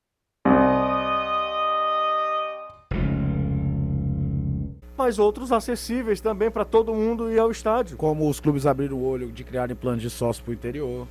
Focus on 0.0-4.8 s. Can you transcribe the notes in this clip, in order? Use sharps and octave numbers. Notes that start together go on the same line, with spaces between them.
C2 G4 D#5 D#6
F1 C#2